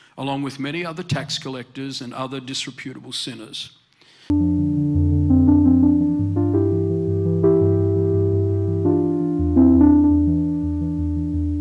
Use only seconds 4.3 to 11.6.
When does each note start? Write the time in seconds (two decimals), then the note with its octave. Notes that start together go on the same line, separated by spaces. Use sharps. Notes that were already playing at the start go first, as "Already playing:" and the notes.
Already playing: F2 D4
4.40 F3
4.58 D3
4.76 D3
4.94 F2
5.11 D3
5.30 F2 C4
5.47 F2 D4
5.65 F3 C4
5.83 F3 D4
6.00 E3 D4
6.18 G2
6.36 G2 D4 F4
6.53 G2 E4 G4
6.72 E3
6.90 E3
7.07 G2
7.25 E3
7.42 E3 E4 G4
7.61 G2
7.79 G2
7.96 E3
8.13 G2
8.32 G2
8.50 G2
8.68 E3
8.85 E3 D4 F4
9.03 E3
9.20 E3
9.39 E2
9.56 E2 C4 E4
9.74 E2
9.80 D4
9.92 E2
10.04 D4
10.10 E2
10.27 E3
10.45 E3
10.63 E2
10.81 E3
10.98 E2
11.16 E3
11.33 E2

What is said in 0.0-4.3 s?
along with many other tax collectors and other disreputable sinners.